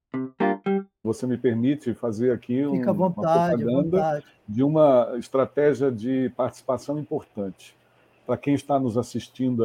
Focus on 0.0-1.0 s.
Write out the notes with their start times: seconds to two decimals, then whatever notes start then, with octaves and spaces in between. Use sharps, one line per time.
0.14 C3
0.40 G3 A#3 D4 F4
0.66 G3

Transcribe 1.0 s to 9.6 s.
você me permite fazer aqui um, vontade, uma propaganda de uma estratégia de participação importante. Para quem está nos assistindo